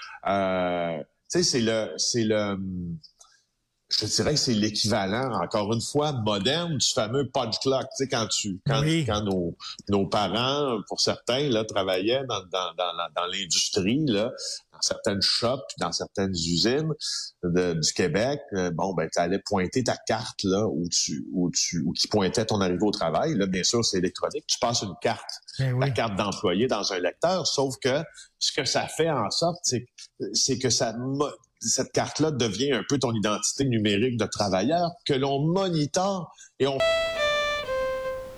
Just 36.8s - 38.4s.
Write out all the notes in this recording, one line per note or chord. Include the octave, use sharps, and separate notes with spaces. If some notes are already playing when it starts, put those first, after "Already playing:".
Already playing: E5
D5
C5